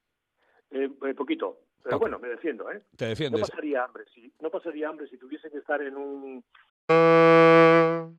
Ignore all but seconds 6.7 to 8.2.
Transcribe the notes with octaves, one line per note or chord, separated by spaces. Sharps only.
E3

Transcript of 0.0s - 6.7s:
Eh, eh poquito, pero bueno, me defiendo, ¿eh? Te defiendes. No pasaría hambre, si, no pasaría hambre si tuviese que estar en un,